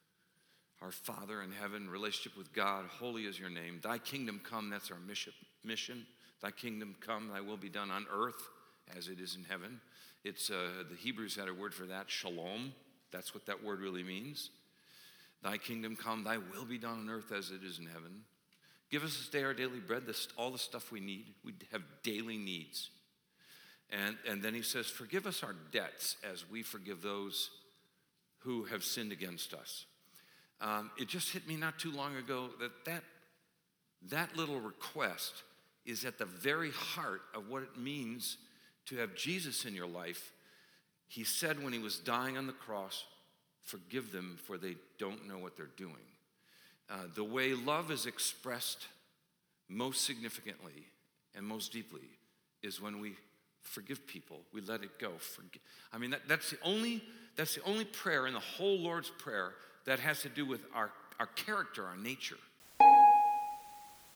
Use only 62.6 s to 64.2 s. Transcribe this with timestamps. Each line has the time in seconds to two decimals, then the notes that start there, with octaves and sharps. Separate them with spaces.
62.80 G#5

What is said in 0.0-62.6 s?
our Father in heaven, relationship with God, holy is your name. Thy kingdom come, that's our mission. Thy kingdom come, thy will be done on earth as it is in heaven. It's uh, the Hebrews had a word for that, shalom. That's what that word really means. Thy kingdom come, thy will be done on earth as it is in heaven. Give us this day our daily bread, this, all the stuff we need. We have daily needs. And, and then he says, Forgive us our debts as we forgive those who have sinned against us. Um, it just hit me not too long ago that, that that little request is at the very heart of what it means to have Jesus in your life. He said when he was dying on the cross, Forgive them, for they don't know what they're doing. Uh, the way love is expressed most significantly and most deeply is when we forgive people. We let it go. Forgive. I mean, that, that's, the only, that's the only prayer in the whole Lord's Prayer that has to do with our, our character, our nature.